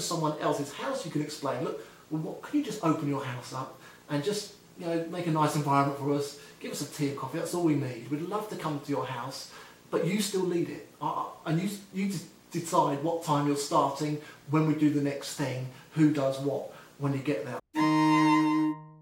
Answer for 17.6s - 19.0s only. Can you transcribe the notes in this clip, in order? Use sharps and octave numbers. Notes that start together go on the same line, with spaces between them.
D#3 D#4 A#5 C6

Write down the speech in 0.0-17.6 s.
someone else's house, you can explain, look, well, what, can you just open your house up and just you know, make a nice environment for us, give us a tea and coffee, that's all we need. We'd love to come to your house, but you still lead it. And you, you just decide what time you're starting, when we do the next thing, who does what when you get there.